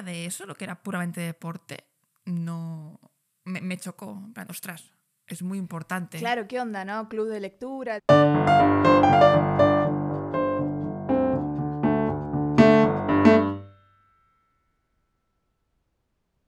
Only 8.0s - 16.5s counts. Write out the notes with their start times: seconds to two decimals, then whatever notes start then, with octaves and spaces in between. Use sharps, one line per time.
8.09 D3 D5
8.34 G1
8.47 F5
8.60 G2
8.84 G1 C5
9.03 G5
9.10 D3 F5
9.21 D5
9.34 G1
9.59 D3 D5
9.84 G1
10.09 G2
10.34 G1 C5
10.59 D3
10.83 G1
11.09 D2 C4
11.33 D3
11.59 D3
11.83 D2 A3
12.08 D2
12.33 D3
12.58 D3 A3
12.83 G1
13.09 G2
13.25 A3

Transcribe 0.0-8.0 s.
de eso, lo que era puramente deporte, no me, chocó. ostras, es muy importante. Claro, ¿qué onda, no? Club de lectura,